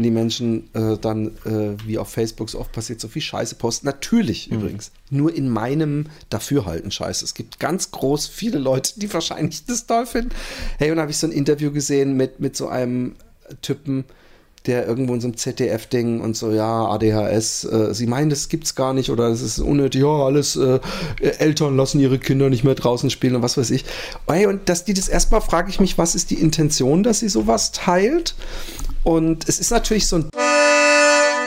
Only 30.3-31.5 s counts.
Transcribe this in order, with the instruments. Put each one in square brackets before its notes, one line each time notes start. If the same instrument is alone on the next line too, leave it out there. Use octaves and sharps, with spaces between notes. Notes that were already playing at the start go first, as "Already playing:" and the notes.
[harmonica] B3 D4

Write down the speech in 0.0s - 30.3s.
die Menschen äh, dann, äh, wie auf Facebook so oft passiert, so viel Scheiße posten. Natürlich hm. übrigens. Nur in meinem Dafürhalten Scheiße. Es gibt ganz groß viele Leute, die wahrscheinlich das toll finden. Hey, und da habe ich so ein Interview gesehen mit, mit so einem Typen, der irgendwo in so einem ZDF-Ding und so, ja, ADHS, äh, sie meinen, das gibt's gar nicht oder es ist unnötig, ja, alles, äh, Eltern lassen ihre Kinder nicht mehr draußen spielen und was weiß ich. Hey, und dass die das erstmal frage ich mich, was ist die Intention, dass sie sowas teilt? Und es ist natürlich so ein